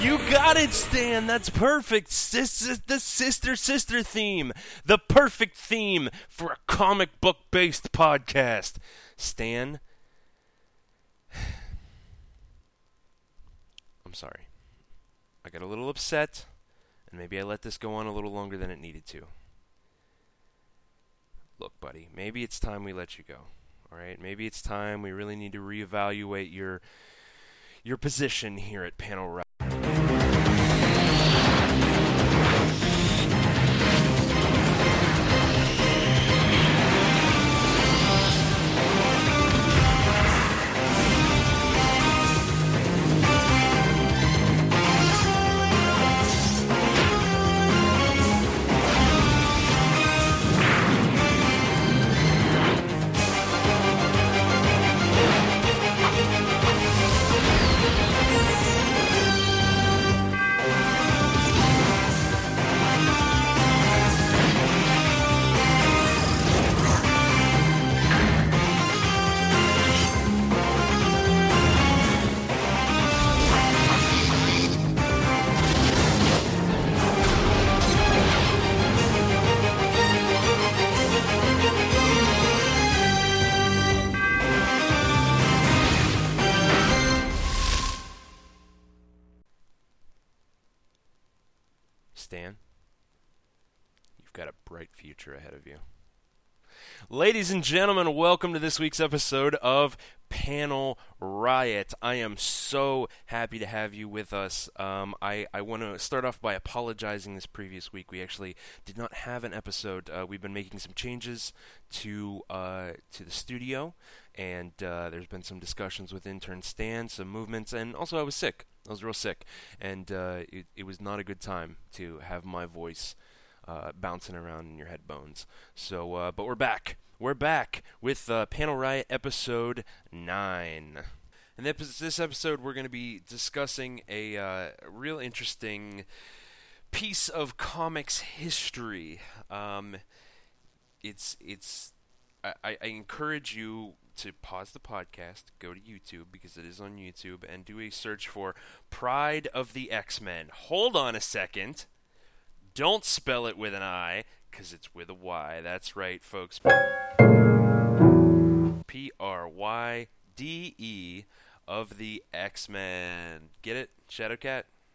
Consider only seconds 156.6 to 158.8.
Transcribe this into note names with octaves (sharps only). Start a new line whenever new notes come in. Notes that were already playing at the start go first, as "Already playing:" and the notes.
C5 C#5 G5 G#6
F#1 A#2 G#3 A3 C#5 C7
E2 A2 E3 F#3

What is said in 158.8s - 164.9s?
P R Y D E of the X Men. Get it? Shadowcat?